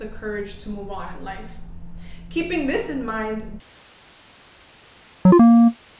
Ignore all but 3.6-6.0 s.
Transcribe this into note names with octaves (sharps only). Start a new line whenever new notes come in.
F#3
F4
A#3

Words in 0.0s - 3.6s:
the courage to move on in life. Keeping this in mind,